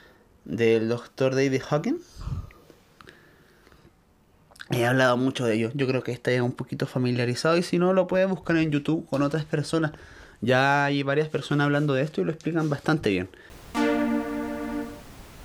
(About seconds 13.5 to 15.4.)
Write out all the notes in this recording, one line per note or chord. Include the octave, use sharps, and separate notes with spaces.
A#3 D4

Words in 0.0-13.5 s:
del doctor David Hawkins. He hablado mucho de ello. Yo creo que está ya un poquito familiarizado y si no lo puedes buscar en YouTube con otras personas. Ya hay varias personas hablando de esto y lo explican bastante bien.